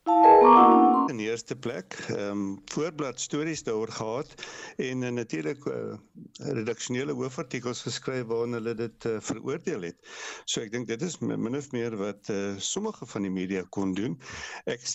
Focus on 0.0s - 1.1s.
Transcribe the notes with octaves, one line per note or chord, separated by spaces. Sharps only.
E4 F5 A5
G#4 A#4 B4 D#5 G#5
B3 A#5 C#6 D6
A#3 D4 E4 F#4 F#5
C#4 D4 F#5
C6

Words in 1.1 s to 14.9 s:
in die eerste plek. Ehm um, voorblad stories daaroor gehad en uh, natuurlik uh, redaksionele hoofartikels geskryf waarin hulle dit uh, veroordeel het. So ek dink dit is min of meer wat uh, sommige van die media kon doen. Ek is